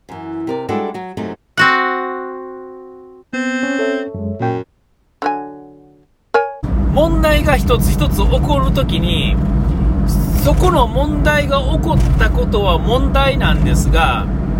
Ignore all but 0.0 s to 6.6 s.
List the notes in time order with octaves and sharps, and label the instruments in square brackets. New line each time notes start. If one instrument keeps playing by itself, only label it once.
[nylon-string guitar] F#2 E3
C3 A#4 D5
G3 G#3 D4 E4 F#4 A4
F#3 F#4
F#2 C3 F#3 A3 D#4
[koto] C4 F#4 F#5
[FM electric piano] B3 [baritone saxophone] C4
[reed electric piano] C#4
[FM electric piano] A4 C#5 E5
[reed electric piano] F#2 G#3
[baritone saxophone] F#2 [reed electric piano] A#2 G5
[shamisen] D3 F#3 G#5
A#4 C#5 G#5